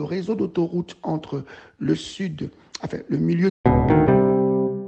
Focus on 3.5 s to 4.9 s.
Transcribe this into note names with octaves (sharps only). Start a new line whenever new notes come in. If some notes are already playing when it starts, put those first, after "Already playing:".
D1 C#2 B2
D2 D#3
C3 G3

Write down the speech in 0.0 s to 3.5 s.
réseau d'autoroutes entre le sud, enfin le milieu